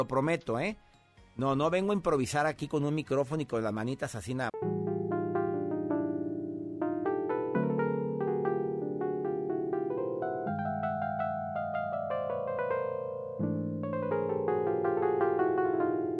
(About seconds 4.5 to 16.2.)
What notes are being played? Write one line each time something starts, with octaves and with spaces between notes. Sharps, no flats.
A4
A2 E3 G3 F#4 G#4
F4 G4
D#4 F4
F4 G4
D4
D#4
D4 E4
D#4 F4
G4 A4
A4 B4
D3 F#3 A3 C4 B4
A#4
A4
G#4 A#4
G4
F#4 G#4
F4 G4
D4
F#4 G#4
F4 G4
E4 F#4
F4 G4
B4
A#4 C5
E5 F#5
G2 D#3 G#3 F5 G5
G5
E5 F#5
E5 F#5
F5 G5
E5 F#5
D#5 F5
D#5 F5
D5 E5
C5 D5
B4 C#5
C5
B4
A#4 C5
G#2 E3 A3 D4
C#5
C5
B4
G#4 A#4
G4 A4
F#4 G#4
F4 G4
F4 G4
A4
F#4 G#4
F4 G4
E4 F#4
F#4
F4
E4
D#4 F4